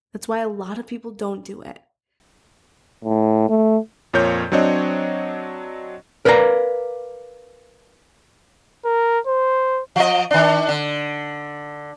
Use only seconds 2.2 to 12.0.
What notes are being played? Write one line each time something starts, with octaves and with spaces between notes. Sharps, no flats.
A2
A3
F2 A#2 A#4 C#5 G6
F#3 C4 D4 C#5 D#5
A#4 B4 D5 F5 F#5 A#5
A#4
C5
F3 D#5
D#3 D4
D3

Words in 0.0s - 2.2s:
That's why a lot of people don't do it.